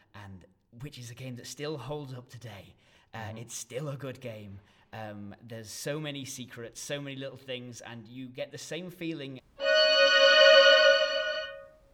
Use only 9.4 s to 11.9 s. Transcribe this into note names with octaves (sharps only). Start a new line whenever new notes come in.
C#5 D#5 F#6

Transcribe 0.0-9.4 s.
and which is a game that still holds up today. Uh, Mm-hmm. It's still a good game. Um, there's so many secrets, so many little things, and you get the same feeling